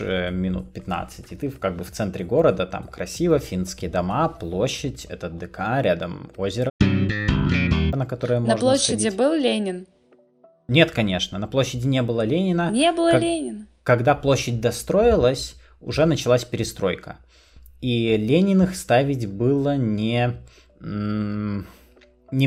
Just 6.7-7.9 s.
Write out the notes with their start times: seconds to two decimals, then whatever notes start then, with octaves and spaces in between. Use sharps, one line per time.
6.81 G2 C3 F#3
7.09 G#2
7.28 G1 C2
7.49 F2 A#2 C#3
7.71 D#2 G3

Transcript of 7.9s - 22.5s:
на которое можно На площади сходить. был Ленин? Нет, конечно, на площади не было Ленина. Не было как... Ленина. Когда площадь достроилась, уже началась перестройка. И Лениных ставить было не, не